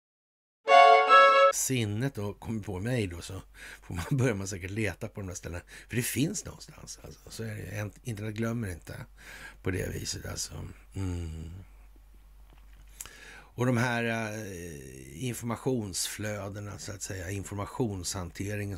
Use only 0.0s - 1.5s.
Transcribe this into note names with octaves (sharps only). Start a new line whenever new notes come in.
A4 C#5 F5 F#5
C#5 E6